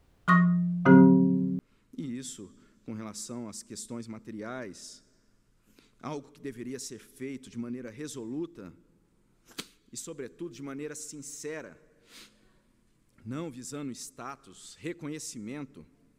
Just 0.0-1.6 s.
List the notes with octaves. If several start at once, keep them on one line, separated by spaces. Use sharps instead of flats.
F3 C6 C#6 D#6 A#6
A#2 D3 F#3 C4 G4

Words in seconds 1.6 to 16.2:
E isso, com relação às questões materiais, algo que deveria ser feito de maneira resoluta e, sobretudo, de maneira sincera, não visando status, reconhecimento.